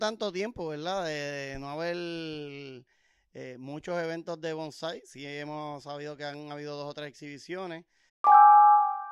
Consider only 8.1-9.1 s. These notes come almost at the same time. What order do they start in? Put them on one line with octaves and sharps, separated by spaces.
D6 G#5 G5 G6 E6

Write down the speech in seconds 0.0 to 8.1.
tanto tiempo, ¿verdad? De, de no haber eh, muchos eventos de bonsai, sí hemos sabido que han habido dos o tres exhibiciones,